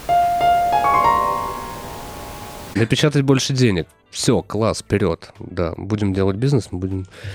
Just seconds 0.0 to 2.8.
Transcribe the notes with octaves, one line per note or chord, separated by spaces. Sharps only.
F5
F5
G#5
C#6
C6
A#5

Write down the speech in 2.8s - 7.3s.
напечатать больше денег. Все, класс, вперед. Да, будем делать бизнес, мы будем